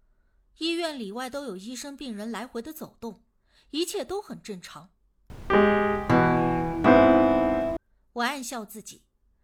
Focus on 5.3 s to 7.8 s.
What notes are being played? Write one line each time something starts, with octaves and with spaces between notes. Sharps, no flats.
G#3 G4
B2 E3
G#2 B3 C4 E4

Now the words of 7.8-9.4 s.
我暗笑自己，